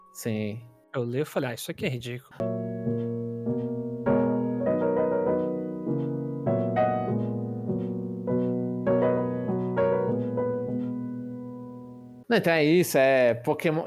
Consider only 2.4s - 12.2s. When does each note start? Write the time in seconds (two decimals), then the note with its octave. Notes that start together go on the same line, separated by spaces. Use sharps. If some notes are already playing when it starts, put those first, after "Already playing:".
Already playing: A#2 F#3 A#3 C#5 E5
2.86 A#2 A#3
3.46 B2 A#3
4.06 B2 G#3 B3 A#4 C#5
4.60 C#5
4.66 D#3 F#3 B3 B4 D#5
4.81 A#4 C#5
4.96 B4 D#5
5.11 A#4 C#5
5.26 D#3 F#3 B3 B4 D#5
5.86 C#3 E3 A#3
6.46 A#2 F#3 B3 C#5 E5
6.76 D#5 F#5
7.07 A#2 G#3 B3
7.67 A#2 F#3 B3
8.27 B2 F#3 B3 B4
8.87 B2 F#3 B3 A#4 C#5
9.02 B4 D#5
9.17 B4
9.47 B2 F#3 B3
9.77 A#4 C#5
9.92 B4
10.07 A#2 G#3 B3
10.37 B4
10.67 B2 G#3 B3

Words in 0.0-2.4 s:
Sim. Eu li e falei, ah, isso aqui é ridículo.